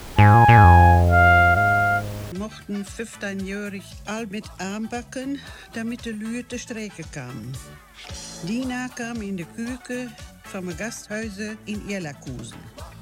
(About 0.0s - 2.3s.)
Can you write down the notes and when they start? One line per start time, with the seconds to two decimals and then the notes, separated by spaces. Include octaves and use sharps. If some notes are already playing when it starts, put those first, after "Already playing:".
0.19 G#2 G#5
0.34 A#2
0.49 A#2
0.57 G#2
0.64 F2
1.11 F5
1.56 G#2 F5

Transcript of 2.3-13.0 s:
mochten 15-jährig all mit Armbacken, damit die zur Strecke kamen. Dina kam in die Küche vom Gasthäuser in Erlakusen.